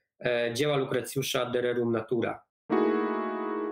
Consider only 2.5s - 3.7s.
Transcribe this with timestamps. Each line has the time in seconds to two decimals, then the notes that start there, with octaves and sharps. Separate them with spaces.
2.69 A3 A#3 D#4 E4 F#4 G#4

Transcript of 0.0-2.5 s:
e, dzieła Lukrecjusza De Rerum Natura.